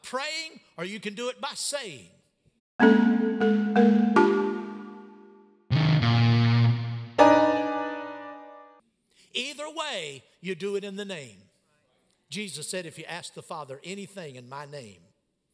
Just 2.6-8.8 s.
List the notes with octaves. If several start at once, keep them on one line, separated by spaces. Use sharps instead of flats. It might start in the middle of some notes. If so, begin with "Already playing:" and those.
G#3 A#3 C4 C#4 A4
G#3 A4
G#3 A#3 A#4
D4 F4 G4 A5 D6
C3 D#3
A#2
D4 D#4 B4 D5 G#5 A#5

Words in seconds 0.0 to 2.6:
praying, or you can do it by saying.